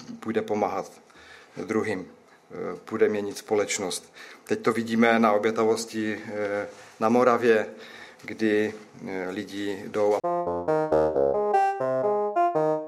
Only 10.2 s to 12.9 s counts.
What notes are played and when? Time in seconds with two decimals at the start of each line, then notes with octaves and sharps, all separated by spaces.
10.24 F3
10.46 F2
10.68 D#3
10.91 D#2
11.15 C#2
11.34 G#3
11.54 G4
11.80 C3
12.03 G#3
12.36 F4
12.55 D#3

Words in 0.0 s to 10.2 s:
půjde pomáhat druhým, půjde měnit společnost. Teď to vidíme na obětavosti eh, na Moravě, kdy eh, lidi jdou a